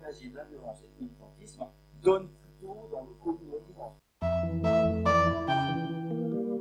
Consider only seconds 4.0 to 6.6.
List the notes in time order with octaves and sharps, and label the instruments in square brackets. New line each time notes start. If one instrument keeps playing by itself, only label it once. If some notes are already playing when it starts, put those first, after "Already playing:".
[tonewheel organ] F2 [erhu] E5
[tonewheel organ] E3
[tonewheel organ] A3 [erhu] E5
[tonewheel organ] F2
[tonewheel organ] E3 [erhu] D5
[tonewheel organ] E4
[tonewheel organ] C#3 [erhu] G5
[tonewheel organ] E3
E3
A#3
G3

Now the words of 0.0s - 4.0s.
nazisme, de la violence et du militantisme, donne plutôt dans le communisme